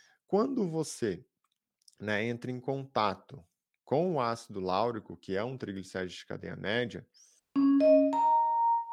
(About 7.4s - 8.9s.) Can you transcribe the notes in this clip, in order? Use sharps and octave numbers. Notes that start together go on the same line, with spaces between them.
C#4
D#5
A#5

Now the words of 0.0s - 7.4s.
quando você né, entra em contato com o ácido láurico, que é um triglicéride de cadeia média,